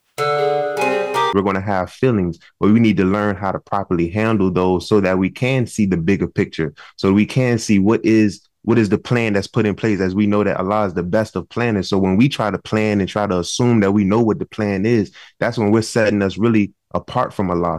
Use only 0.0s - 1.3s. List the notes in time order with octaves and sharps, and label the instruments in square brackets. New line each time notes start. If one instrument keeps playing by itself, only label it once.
[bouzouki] D3 [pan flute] E6
[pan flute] G#4
[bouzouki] G3 C4 [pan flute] G#5
[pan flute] G#4
[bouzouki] G4 G#4 A#4 [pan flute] D6